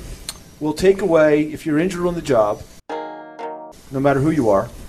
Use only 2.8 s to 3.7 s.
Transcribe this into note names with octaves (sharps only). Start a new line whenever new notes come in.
D#3 F#3 A#3 G#4
D#3 F#3 A#3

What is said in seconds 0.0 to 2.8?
will take away if you're injured on the job,